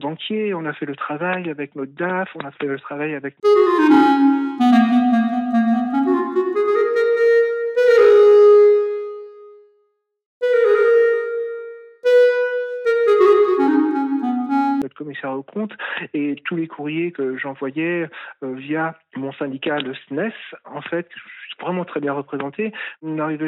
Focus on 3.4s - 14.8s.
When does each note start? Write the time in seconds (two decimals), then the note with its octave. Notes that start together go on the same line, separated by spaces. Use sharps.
3.44 G#4
3.56 F#4
3.67 F4
3.79 D#4
3.90 C#4
4.60 B3
4.72 A#3
4.92 B3
5.12 A#3
5.32 B3
5.53 A#3
5.67 A#3
5.74 B3
5.93 C#4
6.06 F#4
6.13 F4
6.35 F#4
6.55 G#4
6.67 G#4
6.76 A#4
6.95 A#4
7.16 A#4
7.77 B4
7.87 A#4
7.98 G#4
10.42 B4
10.53 A#4
10.65 G#4
10.75 A#4
12.05 B4
12.86 A#4
13.07 G#4
13.20 F#4
13.26 G#4
13.47 F#4
13.58 C#4
13.67 D#4
13.94 C#4
14.22 B3
14.48 C#4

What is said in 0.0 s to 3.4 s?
banquiers. On a fait le travail avec notre DAF, on a fait le travail avec